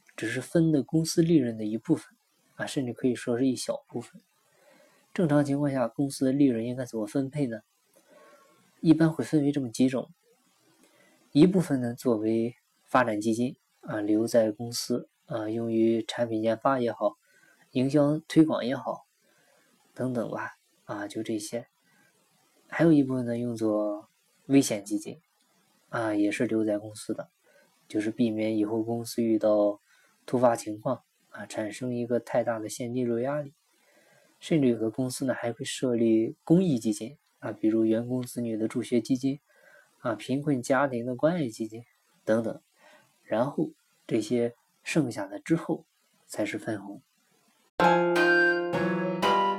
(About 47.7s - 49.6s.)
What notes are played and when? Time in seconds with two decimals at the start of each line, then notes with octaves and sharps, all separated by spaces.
47.80 F3 E4 G#5
48.16 D#3 F4 G6
48.73 E3 F#3 C#5
49.22 B2 G3 G#3 F4 B5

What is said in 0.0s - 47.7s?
只是分的公司利润的一部分啊，甚至可以说是一小部分。正常情况下，公司的利润应该怎么分配呢？一般会分为这么几种：一部分呢作为发展基金啊，留在公司啊，用于产品研发也好，营销推广也好，等等吧啊，就这些。还有一部分呢用作危险基金啊，也是留在公司的。就是避免以后公司遇到突发情况啊，产生一个太大的现金流压力，甚至有的公司呢还会设立公益基金啊，比如员工子女的助学基金啊，贫困家庭的关爱基金等等。然后这些剩下的之后才是分红。